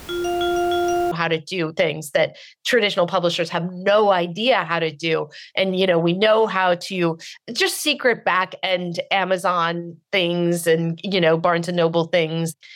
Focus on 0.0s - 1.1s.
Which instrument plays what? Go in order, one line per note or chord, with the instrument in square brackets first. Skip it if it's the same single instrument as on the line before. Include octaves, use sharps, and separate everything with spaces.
[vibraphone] F4
F5
F4
F5
F4
F5